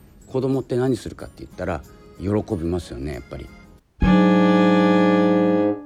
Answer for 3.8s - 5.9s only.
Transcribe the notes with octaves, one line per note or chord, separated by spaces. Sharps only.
G#2 F#3 D4 G#5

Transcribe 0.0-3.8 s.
子供って何するかって言ったら喜びますよねやっぱり。